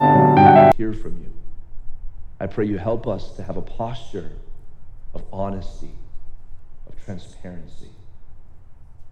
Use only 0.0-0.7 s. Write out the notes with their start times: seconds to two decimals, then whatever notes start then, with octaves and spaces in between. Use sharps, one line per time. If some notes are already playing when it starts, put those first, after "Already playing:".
Already playing: G1 G2 B3 A5
0.15 F#3
0.36 G2 G5
0.46 F#5
0.56 E5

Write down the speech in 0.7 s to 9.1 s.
hear from you. I pray you help us to have a posture of honesty, of transparency.